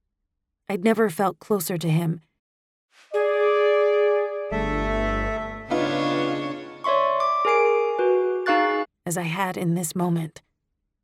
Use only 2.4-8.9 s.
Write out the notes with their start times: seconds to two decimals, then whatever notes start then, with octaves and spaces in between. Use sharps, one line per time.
3.14 G#4 D5
4.51 G1 A3 A4 E5
5.70 C#3 B3 D4 D#4 F4 C#5
6.84 C#5 D5 E5 C6 C#6
7.20 D6
7.45 G#4 A#4 G#5 C7 D7
7.99 F#4 B4
8.46 D#4 G#4 F5 C#6 F#6 A6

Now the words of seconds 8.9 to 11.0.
as I had in this moment.